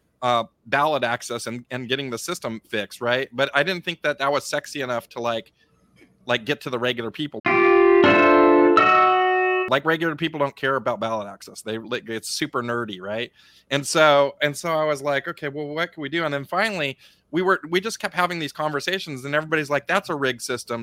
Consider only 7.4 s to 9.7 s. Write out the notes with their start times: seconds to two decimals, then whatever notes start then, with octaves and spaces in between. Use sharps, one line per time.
7.46 F4 G4
8.04 D4 F4 A4 C5 E5
8.77 F#4 D#5 E6